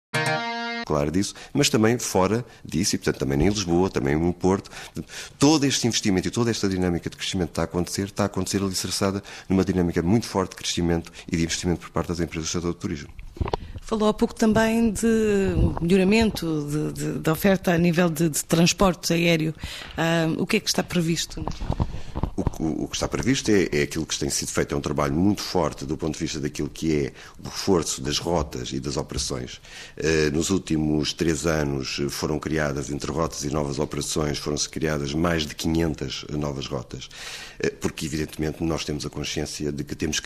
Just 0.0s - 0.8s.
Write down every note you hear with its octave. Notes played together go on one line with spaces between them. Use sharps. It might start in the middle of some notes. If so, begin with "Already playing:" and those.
D#3 A#3
D#3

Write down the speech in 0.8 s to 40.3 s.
claro disso, mas também fora disso, e portanto também em Lisboa, também no Porto. Todo este investimento e toda esta dinâmica de crescimento está a acontecer, está a acontecer alicerçada numa dinâmica muito forte de crescimento e de investimento por parte das empresas do setor do turismo. Falou há pouco também de melhoramento de oferta a nível de, de transporte aéreo. O que é que está previsto? o, o, que está previsto é, é, aquilo que tem sido feito, é um trabalho muito forte do ponto de vista daquilo que é o reforço das rotas e das operações. Uh, nos últimos três anos foram criadas, entre rotas e novas operações, foram-se criadas mais de 500 novas rotas, uh, porque evidentemente nós temos a consciência de que temos que